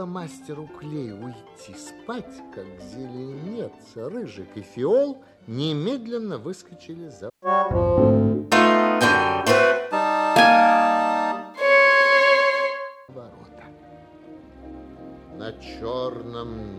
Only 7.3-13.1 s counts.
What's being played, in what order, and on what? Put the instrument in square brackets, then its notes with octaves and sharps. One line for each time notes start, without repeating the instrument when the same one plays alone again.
[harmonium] G3 F#4 C#5
[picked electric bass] B1 F2 G#2 [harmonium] F3
[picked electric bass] A1 G#2 C4 [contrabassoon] D2
[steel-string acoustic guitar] A3 B3 D#4 F4
F#2 D3 G3 G5 G#5
A3 C4 F#4 A#4 B4
[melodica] G3 D#4 A5
[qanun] A#3 G#5
[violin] C#5 C6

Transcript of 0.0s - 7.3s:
мастеру Клею уйти спать, как зеленец, рыжик и фиол немедленно выскочили за